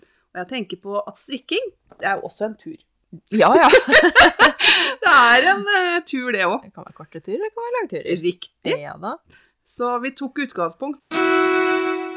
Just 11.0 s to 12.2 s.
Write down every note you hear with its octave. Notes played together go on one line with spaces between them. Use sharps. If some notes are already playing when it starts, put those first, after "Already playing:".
E4 F#4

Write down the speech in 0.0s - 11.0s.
Og jeg tenker på at strikking det er jo også en tur. ja, ja. Det er en uh, tur, det òg. Det kan være korte turer, det kan være langturer. Riktig. Ja da. Så vi tok utgangspunkt.